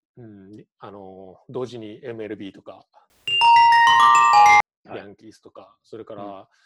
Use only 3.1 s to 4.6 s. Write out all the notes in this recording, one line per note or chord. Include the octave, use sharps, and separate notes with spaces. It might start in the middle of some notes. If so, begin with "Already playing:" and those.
F7
A#5
B6
A#6
C6
D6
E7
G#5
C7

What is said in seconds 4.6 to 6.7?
ヤンキースとか、はい、それから